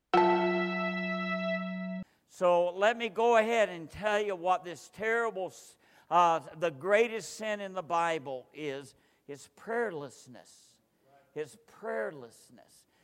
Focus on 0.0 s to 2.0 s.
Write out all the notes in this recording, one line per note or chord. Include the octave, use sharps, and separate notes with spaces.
F#3 F4 E5 F#5 A5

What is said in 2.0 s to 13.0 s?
so let me go ahead and tell you what this terrible uh, the greatest sin in the Bible is, is prayerlessness. Is prayerlessness.